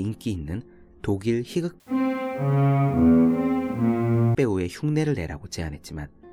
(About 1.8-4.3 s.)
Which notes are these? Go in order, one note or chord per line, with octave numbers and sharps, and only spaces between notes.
C4
C#3
E2
C4
A#2